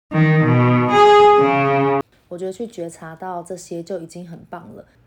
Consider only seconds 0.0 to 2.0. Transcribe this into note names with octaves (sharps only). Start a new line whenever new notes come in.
D#3
B2
G#4
C#3